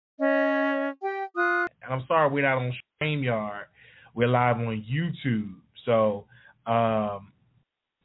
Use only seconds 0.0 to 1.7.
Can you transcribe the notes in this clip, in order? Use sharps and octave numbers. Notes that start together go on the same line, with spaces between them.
C#4 C#5 D#5
G4 G5
F4 D#6 F#6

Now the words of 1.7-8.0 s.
And I'm sorry we're not on StreamYard. We're live on YouTube. So um,